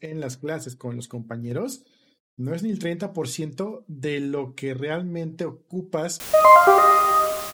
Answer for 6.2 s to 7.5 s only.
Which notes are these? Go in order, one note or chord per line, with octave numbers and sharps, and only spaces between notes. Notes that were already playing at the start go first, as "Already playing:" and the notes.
D#5
C6
F5
G4
D#5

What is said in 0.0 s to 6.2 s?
en las clases con los compañeros, no es ni el 30% de lo que realmente ocupas